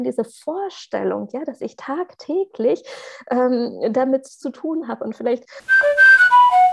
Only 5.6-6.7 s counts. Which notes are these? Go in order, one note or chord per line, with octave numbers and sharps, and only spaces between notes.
G6
D5
G6
F#6
B5
F#5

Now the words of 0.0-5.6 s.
diese Vorstellung, ja, dass ich tagtäglich ähm, damit zu tun habe. Und vielleicht